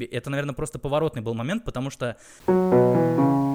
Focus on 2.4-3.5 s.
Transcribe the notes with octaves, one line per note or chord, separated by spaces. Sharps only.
F#3
B2
E3
C#3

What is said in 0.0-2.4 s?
Это, наверное, просто поворотный был момент, потому что